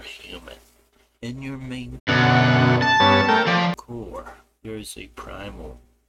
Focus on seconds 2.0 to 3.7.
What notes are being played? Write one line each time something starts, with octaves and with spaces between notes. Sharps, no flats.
F#2 B2 D3 F#5
A5
G2 B3 C#4
A3 A#4 G5
F3 D5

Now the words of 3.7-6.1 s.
core, there is a primal